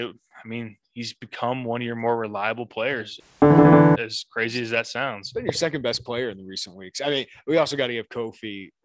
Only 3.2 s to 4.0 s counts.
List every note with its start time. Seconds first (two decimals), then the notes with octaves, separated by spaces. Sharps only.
3.42 D3
3.50 E3
3.58 D3
3.65 E3
3.73 D3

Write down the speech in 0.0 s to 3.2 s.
I mean, he's become one of your more reliable players.